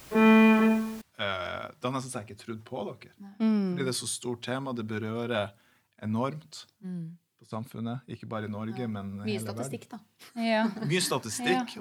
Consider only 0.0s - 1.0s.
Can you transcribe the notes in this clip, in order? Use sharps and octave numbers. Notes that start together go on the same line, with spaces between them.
A3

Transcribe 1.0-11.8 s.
eh, har nesten så jeg ikke trodd på dere. Fordi det er så stort tema, det berører enormt på samfunnet. Ikke bare i Norge, men Mye hele verden. statistikk, da. Ja. Mye statistikk, Ja.